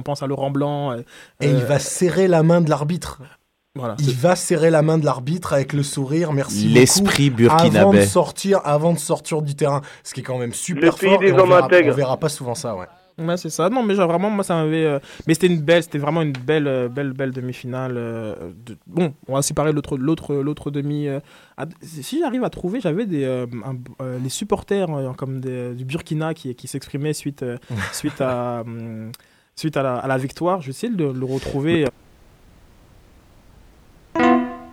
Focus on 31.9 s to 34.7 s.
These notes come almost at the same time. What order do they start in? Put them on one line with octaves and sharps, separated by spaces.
E4 B3 F4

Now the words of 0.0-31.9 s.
pense à Laurent Blanc. euh, Et il va serrer la main de l'arbitre. Voilà. Il va serrer la main de l'arbitre avec le sourire, merci L'esprit beaucoup, Avant de burkinabé. sortir, avant de sortir du terrain, ce qui est quand même super Le pays fort. des et on verra, on verra pas souvent ça, ouais. Ouais, c'est ça. Non, mais genre, vraiment, moi, ça m'avait. euh, Mais c'était une belle, c'était vraiment une belle, euh, belle, belle demi-finale. euh, de- Bon, on va séparer l'autre, l'autre, l'autre demi. à- Si j'arrive à trouver, j'avais des, un- les supporters comme des- du Burkina qui, qui s'exprimaient suite, suite à. hum, Suite à la, à la victoire, je vais essayer de le retrouver.